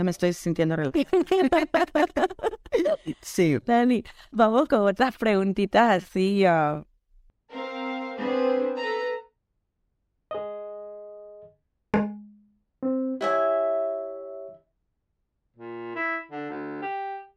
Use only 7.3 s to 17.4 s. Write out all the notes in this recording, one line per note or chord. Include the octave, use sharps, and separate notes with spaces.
C4 A#4 F5
B3 C4 D4 G#4 B4 C5
A4 B4 A#5
G#4 D#5
G#3
C4
E4 G4 C#5 E5 G#5
A#2
E4
D3
D2
G4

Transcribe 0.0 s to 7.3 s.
Me estoy sintiendo real. sí. Dani, vamos con otras preguntitas así. ya